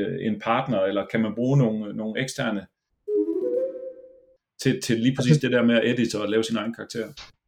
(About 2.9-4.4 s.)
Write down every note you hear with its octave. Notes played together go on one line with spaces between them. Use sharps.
G#4
D#4
E4
F#4
B4
C5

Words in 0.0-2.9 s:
en partner, eller kan man bruge nogle, nogle eksterne